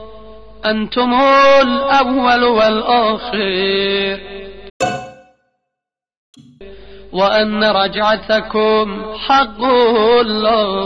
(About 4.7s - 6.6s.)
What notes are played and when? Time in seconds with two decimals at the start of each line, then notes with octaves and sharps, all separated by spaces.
4.81 C5 F#5